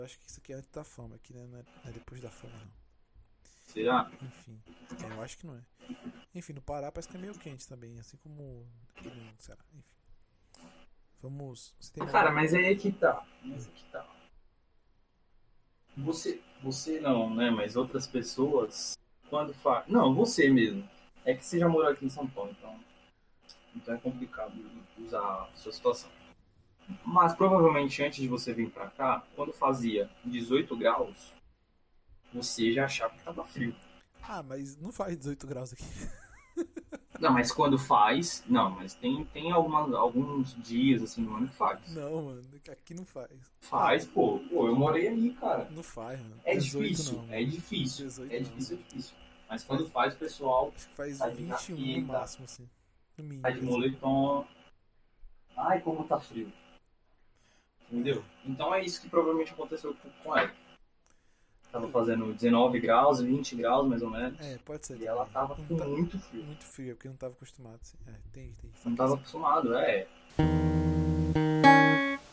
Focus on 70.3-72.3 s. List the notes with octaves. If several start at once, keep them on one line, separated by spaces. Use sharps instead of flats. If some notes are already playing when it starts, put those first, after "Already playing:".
E2 D#3
D#3
C#4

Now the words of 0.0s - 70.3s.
acho que isso aqui é antes da fama, aqui né, não é, não é depois da fama não. Será? Enfim, é, eu acho que não é. Enfim, no Pará parece que é meio quente também, assim como Ceará. Enfim. Vamos. Cara, mas aí é que tá. Mas é que tá. Você, você não, né? Mas outras pessoas, quando faz. Não, você mesmo. É que você já morou aqui em São Paulo, então. Então é complicado usar a sua situação. Mas provavelmente antes de você vir pra cá, quando fazia 18 graus, você já achava que tava frio. Ah, mas não faz 18 graus aqui. Não, mas quando faz. Não, mas tem, tem algumas, alguns dias assim no ano que faz. Não, mano, aqui não faz. Faz, pô. Pô, eu morei aí, cara. Não faz, mano. É 18 difícil, não, é difícil. 18 é não. difícil, é difícil. Mas quando faz, o pessoal Acho que faz Sai de 21 no jaqueta. máximo, assim. No mínimo. tá de moletom. Ai, como tá frio. Entendeu? Então é isso que provavelmente aconteceu com, com ela. Tava fazendo 19 graus, 20 graus mais ou menos. É, pode ser. E ela tava Não com tá- muito frio. Muito frio, porque não tava acostumado. Assim. É, tem, tem. Não tava acostumado, é.